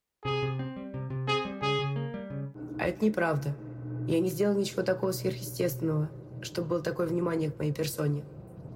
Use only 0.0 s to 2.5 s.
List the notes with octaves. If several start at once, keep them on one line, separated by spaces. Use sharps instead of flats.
C3 G#4
C3
C4
G3
C3
C3
C4 G#4
G3
C#3 G#4
C#3
A#3
G3
C#3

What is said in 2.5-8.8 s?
А это неправда. Я не сделал ничего такого сверхъестественного, чтобы было такое внимание к моей персоне.